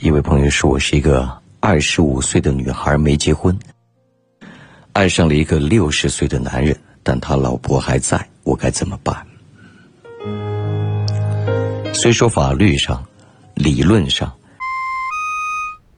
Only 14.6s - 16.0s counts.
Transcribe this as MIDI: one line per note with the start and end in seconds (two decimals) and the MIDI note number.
14.61 15.07 84
15.11 15.71 87